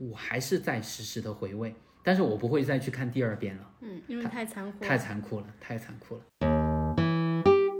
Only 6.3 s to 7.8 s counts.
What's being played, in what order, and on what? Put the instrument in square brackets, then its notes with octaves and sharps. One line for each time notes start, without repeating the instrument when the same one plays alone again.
[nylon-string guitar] D#2
E3
G4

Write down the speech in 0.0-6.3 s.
我还是在时时的回味，但是我不会再去看第二遍了，嗯，因为太残酷了。太残酷了，太残酷了。